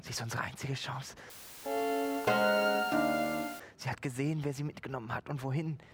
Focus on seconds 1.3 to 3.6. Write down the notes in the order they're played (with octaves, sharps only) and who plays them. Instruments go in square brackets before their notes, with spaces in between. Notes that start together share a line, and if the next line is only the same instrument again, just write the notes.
[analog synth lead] C#4 [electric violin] A4 F5
[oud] G#3 C#4 C5 [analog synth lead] F#5 [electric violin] A#5 F6
[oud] D#2 [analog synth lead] D4 [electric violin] F5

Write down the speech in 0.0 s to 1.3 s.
Sie ist unsere einzige Chance.